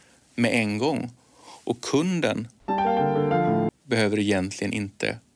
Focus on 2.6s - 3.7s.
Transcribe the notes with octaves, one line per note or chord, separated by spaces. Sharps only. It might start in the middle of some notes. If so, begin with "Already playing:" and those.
G3 A5
G5
A#3 F5
D3 G5
D3
F3 F5
A2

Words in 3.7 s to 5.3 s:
behöver egentligen inte